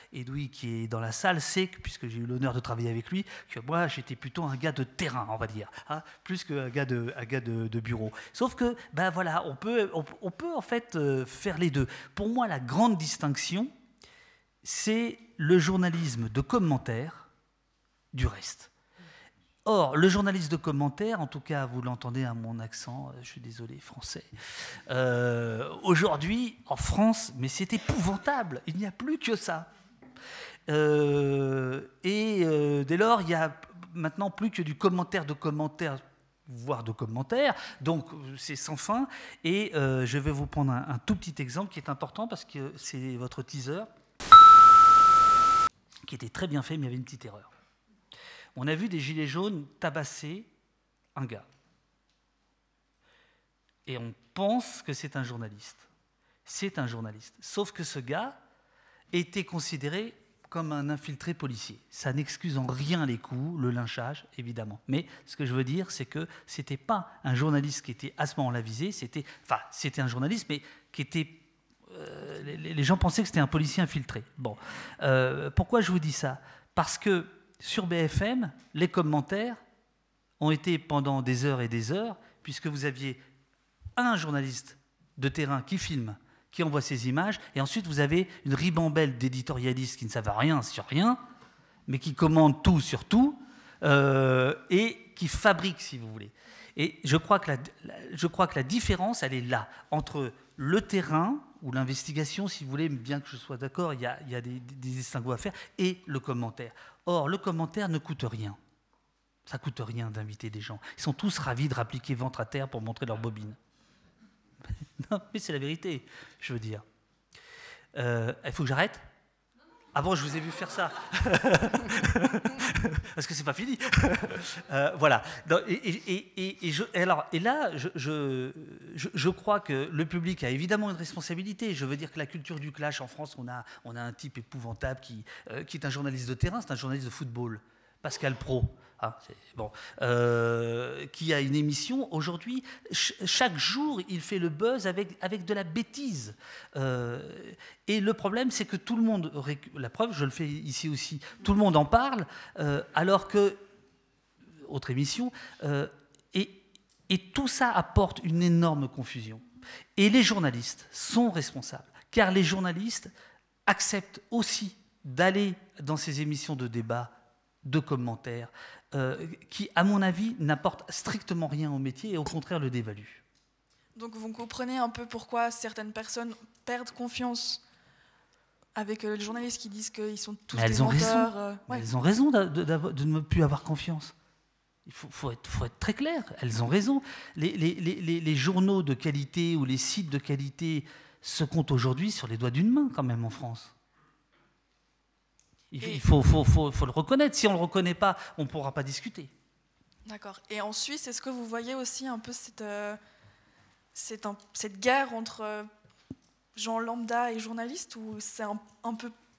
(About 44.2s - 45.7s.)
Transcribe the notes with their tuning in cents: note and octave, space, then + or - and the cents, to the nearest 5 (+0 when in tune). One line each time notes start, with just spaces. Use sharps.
E6 +0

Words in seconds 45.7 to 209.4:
qui était très bien fait, mais il y avait une petite erreur. On a vu des gilets jaunes tabasser un gars. Et on pense que c'est un journaliste. C'est un journaliste. Sauf que ce gars était considéré comme un infiltré policier. Ça n'excuse en rien les coups, le lynchage, évidemment. Mais ce que je veux dire, c'est que c'était pas un journaliste qui était à ce moment-là visé, c'était, enfin, c'était un journaliste, mais qui était euh, les, gens pensaient que c'était un policier infiltré. Bon, euh, pourquoi je vous dis ça? Parce que sur BFM, les commentaires ont été pendant des heures et des heures, puisque vous aviez un journaliste de terrain qui filme, qui envoie ces images, et ensuite vous avez une ribambelle d'éditorialistes qui ne savent rien sur rien, mais qui commandent tout sur tout, euh, et qui fabriquent, si vous voulez. Et je crois, que la, je crois que la différence, elle est là, entre le terrain, ou l'investigation, si vous voulez, bien que je sois d'accord, il y a, des, des, à faire, et le commentaire. Or, le commentaire ne coûte rien. Ça coûte rien d'inviter des gens. Ils sont tous ravis de rappliquer ventre à terre pour montrer leur bobine. non, mais c'est la vérité, je veux dire. Euh, il faut que j'arrête? Ah bon, je vous ai vu faire ça. Parce que c'est pas fini. Euh, voilà. Et, et, je, là, je, crois que le public a évidemment une responsabilité. Je veux dire que la culture du clash en France, on a, on a un type épouvantable qui, euh, qui est un journaliste de terrain, c'est un journaliste de football. Pascal Pro, ah, euh, qui a une émission aujourd'hui. chaque jour, il fait le buzz avec, avec de la bêtise. Euh, et le problème, c'est que tout le monde, la preuve, je le fais ici aussi, tout le monde en parle, euh, alors que, autre émission, et, et tout ça apporte une énorme confusion. Et les journalistes sont responsables, car les journalistes acceptent aussi d'aller dans ces émissions de débat de commentaires, euh, qui, à mon avis, n'apportent strictement rien au métier et au contraire le dévaluent. Donc vous comprenez un peu pourquoi certaines personnes perdent confiance avec euh, les journalistes qui disent qu'ils sont tous elles des ont menteurs. Raison. Euh, ouais. Elles ont raison de, de, de, ne plus avoir confiance. Il faut, faut, être, faut, être, très clair. Elles ont raison. Les, les, les, les, journaux de qualité ou les sites de qualité se comptent aujourd'hui sur les doigts d'une main quand même en France. Il, faut, faut, faut, faut, le reconnaître. Si on ne le reconnaît pas, on ne pourra pas discuter. D'accord. Et en Suisse, est-ce que vous voyez aussi un peu cette, euh, cette, un, cette guerre entre euh, gens lambda et journalistes ou c'est un, un, peu